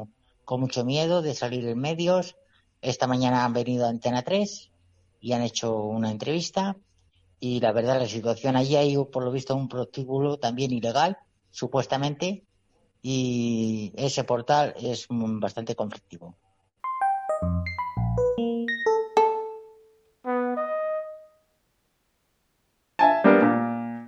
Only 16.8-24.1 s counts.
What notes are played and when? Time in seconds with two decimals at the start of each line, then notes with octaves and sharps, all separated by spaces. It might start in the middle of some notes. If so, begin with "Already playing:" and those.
16.84 C6
17.01 G5
17.29 D#5
17.42 F2
17.66 C7
17.78 B5
17.97 A#1
18.18 B4
18.38 A#3
18.68 A#6
18.86 A4
19.17 A4
20.26 B3
20.57 D#5
22.99 E5 G#5 A5
23.24 G3 A#3 B3 D4
23.42 A#2